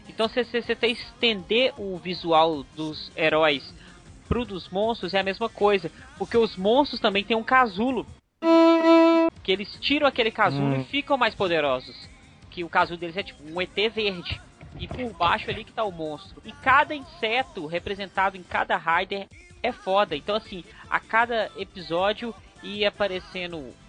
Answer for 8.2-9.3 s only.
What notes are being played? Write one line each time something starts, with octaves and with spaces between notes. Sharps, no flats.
E4
E4